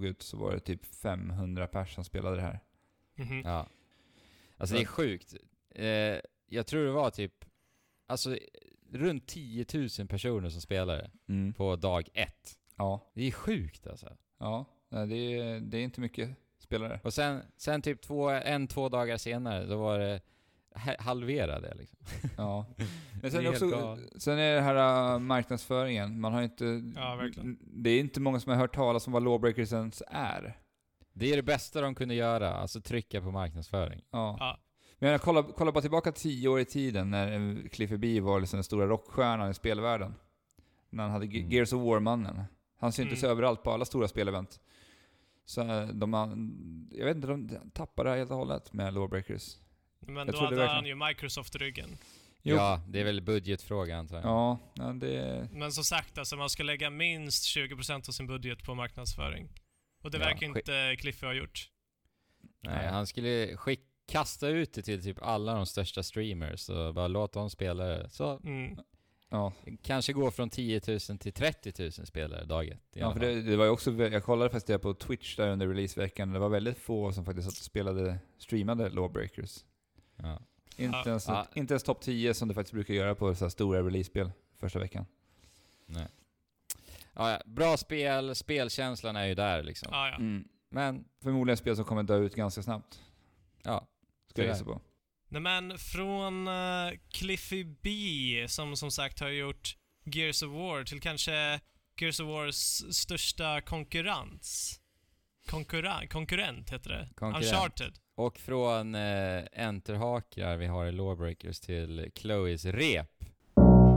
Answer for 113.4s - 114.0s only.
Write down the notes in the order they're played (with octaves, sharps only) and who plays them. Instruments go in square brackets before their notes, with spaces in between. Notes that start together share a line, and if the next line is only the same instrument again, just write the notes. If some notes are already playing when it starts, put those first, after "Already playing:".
[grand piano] B1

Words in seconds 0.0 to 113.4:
ut så var det typ 500 pers som spelade det här. Mhm. Ja. Alltså det är sjukt. Eh, jag tror det var typ, alltså runt 10 000 personer som spelade Mm. på dag ett. Ja, Det är sjukt alltså. ja. Nej, det, är, det är inte mycket spelare. Och sen, sen typ två, en, två dagar senare, då var det ha- halverade liksom. Ja. Men sen, Det är också, sen är det här äh, marknadsföringen. Man har inte... Ja, verkligen. Det är inte många som har hört talas om vad Lawbreakers ens är. Det är det bästa de kunde göra, alltså trycka på marknadsföring. Ja. Ja. Men jag kolla, kolla bara tillbaka tio år i tiden när eh, Cliffy B var liksom den stora rockstjärnan i spelvärlden. När han hade Mm. Gears of War-mannen. Han syntes Mm. överallt på alla stora spelevent. Så eh, de jag vet inte, de tappade det här helt och hållet med Lawbreakers. Men Jag då hade han verkligen- ju Microsoft ryggen. Jo. Ja, det är väl budgetfråga antar jag. Ja, ja det... Men som sagt, alltså man ska lägga minst 20% av sin budget på marknadsföring. Och det Ja, verkar inte Cliffy ha gjort. Nej, han skulle skick, kasta ut det till typ alla de största streamers och bara låta dem spela det. Så Mm. Ja, kanske gå från 10 000 till 30 000 spelare dag ett. i ja för det, det var ju också... Jag kollade faktiskt det på Twitch där under releaseveckan. Det var väldigt få som faktiskt spelade, streamade Lawbreakers. Ja. Inte Ja. ens, Ja. inte ens topp 10 som det faktiskt brukar göra på så här stora release-spel första veckan. Nej. Ja, ja, bra spel, spelkänslan är ju där liksom. Ah, ja. Mm. Men, Förmodligen spel som kommer dö ut ganska snabbt, ja. ska jag gissa på. Nej men från uh, Cliffy B, som som sagt har gjort Gears of War, till kanske Gears of Wars största konkurrens. Konkurren, konkurrent heter det. Konkurrent. Uncharted. Och från eh, enterhakrar vi har i Lawbreakers till Chloes rep